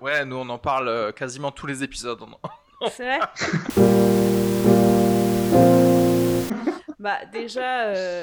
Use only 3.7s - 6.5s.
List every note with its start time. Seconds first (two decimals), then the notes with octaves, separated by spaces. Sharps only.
3.77 A#2 G3 A#3
4.64 A#2 G3 A#3
5.51 A#2 F3 C4 F4